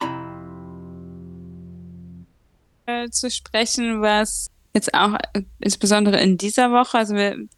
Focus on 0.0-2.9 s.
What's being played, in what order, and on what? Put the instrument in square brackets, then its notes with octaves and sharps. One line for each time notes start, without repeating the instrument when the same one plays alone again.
[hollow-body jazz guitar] F2 C3 E4 A#5 B5